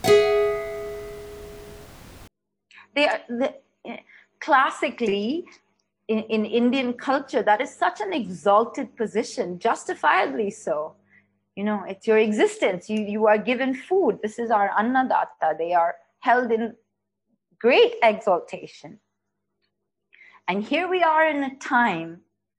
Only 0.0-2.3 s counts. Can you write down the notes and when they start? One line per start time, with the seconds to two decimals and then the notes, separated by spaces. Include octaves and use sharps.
0.04 G#4 E5 F#5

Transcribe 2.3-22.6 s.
they are the, eh, classically in, in Indian culture, that is such an exalted position, justifiably so. You know, it's your existence. You, you are given food. This is our annadata. They are held in great exaltation. And here we are in a time